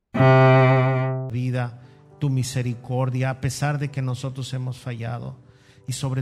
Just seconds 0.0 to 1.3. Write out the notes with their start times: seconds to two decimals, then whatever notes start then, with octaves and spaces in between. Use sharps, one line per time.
0.17 C3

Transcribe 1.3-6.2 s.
vida, tu misericordia, a pesar de que nosotros hemos fallado. Y sobre